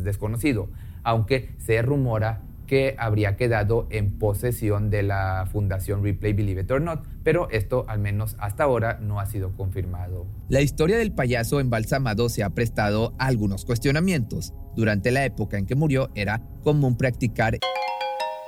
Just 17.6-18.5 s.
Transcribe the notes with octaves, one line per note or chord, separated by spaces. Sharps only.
C5 F#5 C6
G#5
F#5
A#5
C5 G#5
D#5 A#5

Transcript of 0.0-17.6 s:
desconocido, aunque se rumora que habría quedado en posesión de la Fundación Replay Believe It or Not, pero esto al menos hasta ahora no ha sido confirmado. La historia del payaso embalsamado se ha prestado a algunos cuestionamientos. Durante la época en que murió era común practicar